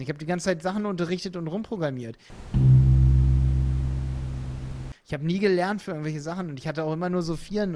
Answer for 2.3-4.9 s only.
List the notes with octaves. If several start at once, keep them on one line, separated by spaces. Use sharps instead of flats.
C2 B2